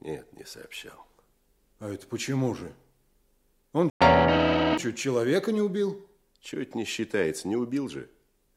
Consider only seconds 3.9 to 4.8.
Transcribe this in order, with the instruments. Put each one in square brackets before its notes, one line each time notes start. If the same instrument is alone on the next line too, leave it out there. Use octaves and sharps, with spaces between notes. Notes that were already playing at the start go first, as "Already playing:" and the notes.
[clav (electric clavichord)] E2 C#4 D5 [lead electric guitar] C3 A#3 [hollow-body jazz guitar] C#5 F5 A#5
[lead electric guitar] D#4 E4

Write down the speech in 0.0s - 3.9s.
Нет, не сообщал. А это почему же? Он